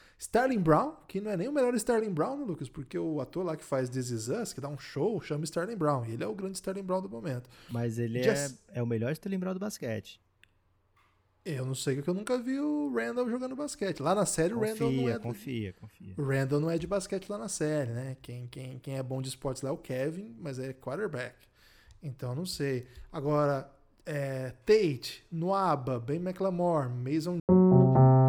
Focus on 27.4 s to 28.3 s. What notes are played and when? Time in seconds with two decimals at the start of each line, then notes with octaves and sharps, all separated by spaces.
27.49 F#3
27.71 C3
27.95 C3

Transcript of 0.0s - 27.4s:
Sterling Brown, que não é nem o melhor Sterling Brown, né, Lucas? Porque o ator lá que faz This Is Us, que dá um show, chama Sterling Brown. E ele é o grande Sterling Brown do momento. Mas ele Just- é, é o melhor ter lembrado do basquete. Eu não sei porque eu nunca vi o Randall jogando basquete. Lá na série, o Randall não Confia, é. confia, confia. O Randall não é de basquete lá na série, né? Quem, quem, quem é bom de esportes lá é o Kevin, mas é quarterback. Então não sei. Agora, é, Tate, Noaba, Ben McLemore, Mason